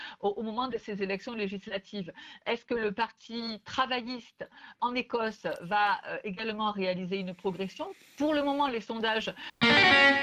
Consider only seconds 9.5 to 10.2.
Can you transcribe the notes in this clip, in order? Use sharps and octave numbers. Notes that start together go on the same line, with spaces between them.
A#3
D4
G4
F#4
C#4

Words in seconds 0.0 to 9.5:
au, moment de ces élections législatives. Est-ce que le parti travailliste en Écosse va euh, également réaliser une progression? Pour le moment, les sondages